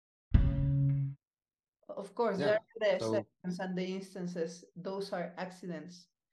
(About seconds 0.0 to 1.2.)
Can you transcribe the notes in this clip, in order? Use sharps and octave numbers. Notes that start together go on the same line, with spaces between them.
C#3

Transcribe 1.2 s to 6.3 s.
Of course, yeah, there are the so, exceptions and the instances; those are accidents,